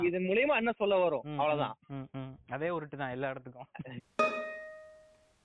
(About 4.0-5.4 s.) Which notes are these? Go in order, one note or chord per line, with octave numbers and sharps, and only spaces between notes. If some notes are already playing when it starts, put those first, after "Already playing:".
D#5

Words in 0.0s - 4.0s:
இது மூலியமா என்ன சொல்ல வரோம்? அவ்வளவுதான். அதே உருட்டு தான் எல்லா இடத்துக்கும்.